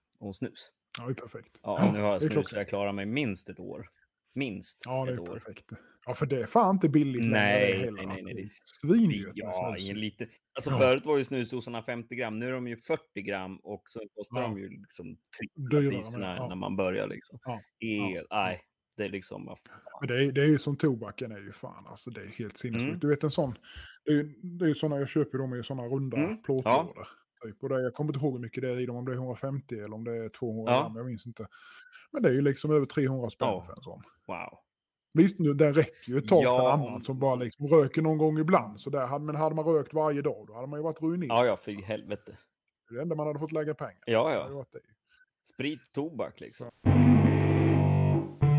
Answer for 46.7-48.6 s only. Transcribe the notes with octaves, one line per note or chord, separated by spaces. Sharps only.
G2 D3 C4
B3
B3
A3
C4
D3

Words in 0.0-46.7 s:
och snus. Ja, det är perfekt. Ja, nu har jag snus så jag klarar mig minst ett år. Minst Ja, det ett är år. perfekt. Ja, för det är fan inte billigt Nej, nej, nej, nej, det är Svindyrt Ja, ingen liten. Alltså Ja. förut var ju snusdosorna 50 gram, nu är de ju 40 gram och så kostar Ja. de ju liksom trippla priserna ja. när man börjar liksom. Ja. El, nej, det är liksom... Men det är, det är ju som tobaken är ju fan, alltså det är helt sinnessjukt. Mm. Du vet en sån, det är ju det är ju såna jag köper, de är ju såna runda Mm, plåtlådor. Typ. Och det, jag kommer inte ihåg hur mycket det är i dem, om det är 150 eller om det är 200 Ja. gram, jag minns inte. Men det är ju liksom över 300 spänn Ja. för en sån. Wow. Visst, nu, den räcker ju ett tag Ja, för en annan som bara liksom röker någon gång ibland. Så där, hade- men hade man rökt varje dag, då hade man ju varit ruinerad. Ja, ja, för i helvete. Det är det enda man hade fått lägga pengar. Ja, hade ja. det. Sprit, tobak liksom.